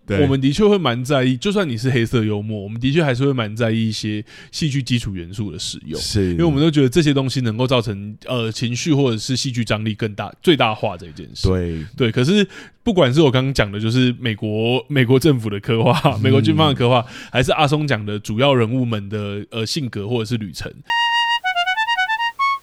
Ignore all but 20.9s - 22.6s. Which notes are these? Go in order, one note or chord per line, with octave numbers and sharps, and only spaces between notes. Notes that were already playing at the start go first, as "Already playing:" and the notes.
Already playing: A#5
F#5
F5
F#5
A5
A#5
F#5
A5
A#5
C#6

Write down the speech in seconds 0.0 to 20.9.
我们的确会蛮在意，就算你是黑色幽默，我们的确还是会蛮在意一些戏剧基础元素的使用，是因为我们都觉得这些东西能够造成呃情绪或者是戏剧张力更大、最大化这一件事。对对，可是。不管是我刚刚讲的，就是美国美国政府的刻画，美国军方的刻画，还是阿松讲的主要人物们的呃性格或者是旅程，